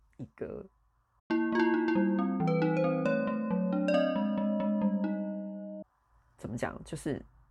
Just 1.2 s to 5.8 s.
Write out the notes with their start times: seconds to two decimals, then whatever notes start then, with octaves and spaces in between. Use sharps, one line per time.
1.30 A#3 E4
1.52 A#3 F4
1.60 E4
1.74 D#4
1.88 E4
1.95 G3
2.19 C4
2.40 E3
2.47 B4
2.62 D#4
2.77 C5
2.84 C4
3.05 A3 C#5
3.27 A3
3.51 F#3
3.73 D4
3.88 D5
3.94 C4 D#5
4.16 G#3
4.38 G#3
4.60 G#3
4.81 G3
5.04 D#4